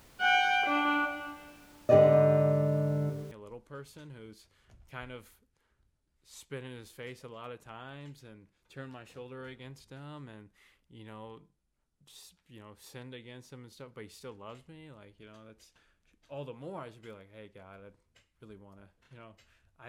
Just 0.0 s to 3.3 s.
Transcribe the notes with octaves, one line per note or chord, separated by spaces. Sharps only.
F#5 G5
D4
G#2 D3 G4 B4 D5 D#5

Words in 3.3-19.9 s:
a little person who's kind of spit in his face a lot of times and turn my shoulder against him, and you know, just you know, sinned against him and stuff. But He still loves me. Like you know, that's all the more I should be like, hey, God, I really want to, you know, I